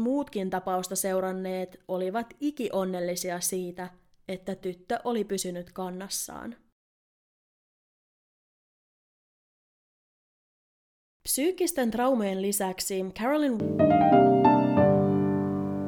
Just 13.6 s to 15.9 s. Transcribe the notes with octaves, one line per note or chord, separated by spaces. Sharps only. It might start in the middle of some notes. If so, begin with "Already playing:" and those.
Already playing: G2 D#3 A3 D4
G2 D#3 A3 D4 D#5
F5
G5
C3 G3 A#3 D4 F5
C3 G3 A#3 D4 A5
G2 D3 G3 D4 D5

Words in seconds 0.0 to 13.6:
muutkin tapausta seuranneet olivat ikionnellisia siitä, että tyttö oli pysynyt kannassaan. Psyykkisten traumojen lisäksi Carolyn